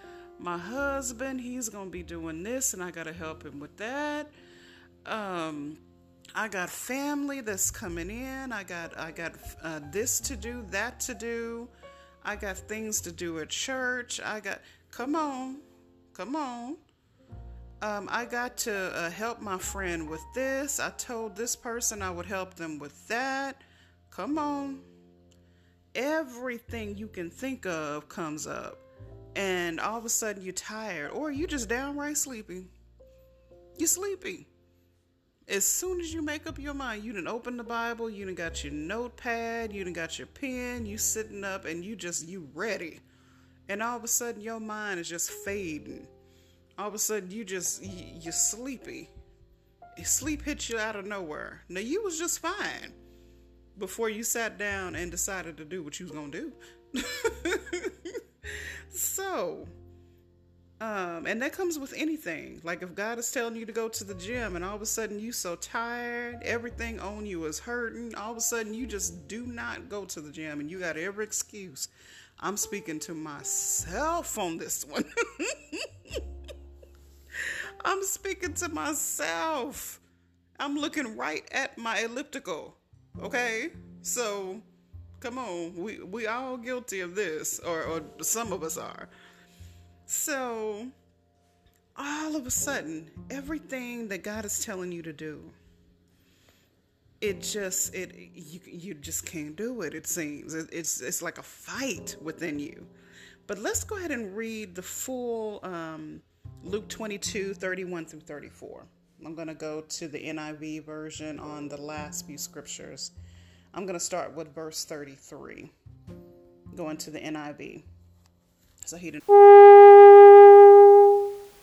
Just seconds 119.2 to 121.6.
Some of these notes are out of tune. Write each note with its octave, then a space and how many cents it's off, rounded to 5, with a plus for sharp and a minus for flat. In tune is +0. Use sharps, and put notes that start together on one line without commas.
G#4 -45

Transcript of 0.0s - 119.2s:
My husband, he's gonna be doing this, and I gotta help him with that. Um, I got family that's coming in. I got I got uh, this to do, that to do. I got things to do at church. I got Come on. Come on. Um, I got to uh, help my friend with this. I told this person I would help them with that. Come on. Everything you can think of comes up. And all of a sudden you're tired or you just downright sleepy. You're sleepy. As soon as you make up your mind, you didn't open the Bible, you didn't got your notepad, you didn't got your pen, you sitting up and you just, you ready and all of a sudden your mind is just fading. All of a sudden you just you're sleepy. Sleep hits you out of nowhere. Now you was just fine before you sat down and decided to do what you was gonna do. so, um, and that comes with anything. Like if God is telling you to go to the gym and all of a sudden you so tired, everything on you is hurting, all of a sudden you just do not go to the gym and you got every excuse. I'm speaking to myself on this one. I'm speaking to myself. I'm looking right at my elliptical. Okay? So come on. We we all guilty of this, or, or some of us are. So all of a sudden, everything that God is telling you to do, it just it you you just can't do it it seems it's it's like a fight within you but let's go ahead and read the full um, luke 22 31 through 34 i'm going to go to the niv version on the last few scriptures i'm going to start with verse 33 going to the niv so he'd